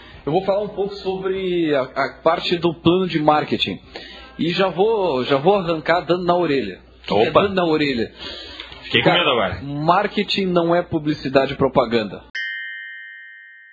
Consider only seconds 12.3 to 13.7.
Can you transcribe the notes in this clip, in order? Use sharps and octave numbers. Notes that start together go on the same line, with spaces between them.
G6 A6 A#6 C7 F#7 G7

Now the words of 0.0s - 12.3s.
eu vou falar um pouco sobre a, a parte do plano de marketing. E já vou, já vou arrancar dando na orelha. É Opa. dando na orelha? Fiquei com medo agora. Marketing não é publicidade e propaganda.